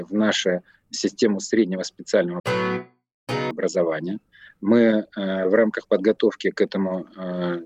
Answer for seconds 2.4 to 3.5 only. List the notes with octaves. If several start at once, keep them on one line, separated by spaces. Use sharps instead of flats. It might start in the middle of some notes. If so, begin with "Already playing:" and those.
A2 F#3 B3
C#3 F#3 B3 D#4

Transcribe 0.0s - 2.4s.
в нашу систему среднего специального